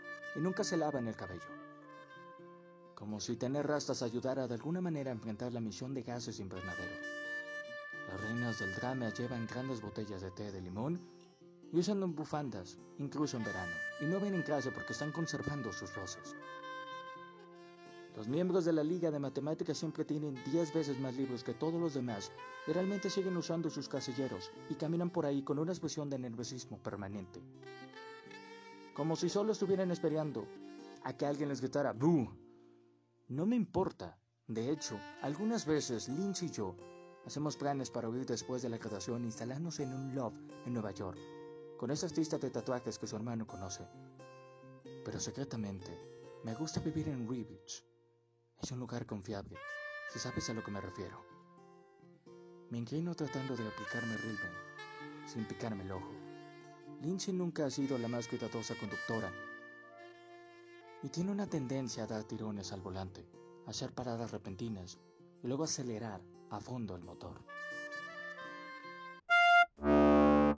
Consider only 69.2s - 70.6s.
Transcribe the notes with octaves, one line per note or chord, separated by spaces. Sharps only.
F5
D2